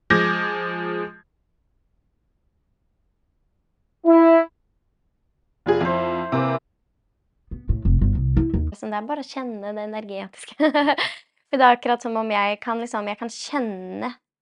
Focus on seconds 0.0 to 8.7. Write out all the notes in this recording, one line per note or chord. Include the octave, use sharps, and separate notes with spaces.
F3 G#3 D6 G6 G#6 A#6
E4
F1 F4 G#4
F2 E4 C5
C3 E3 A#3 C5
B3
A2
F1
G1
C2
E4
D#2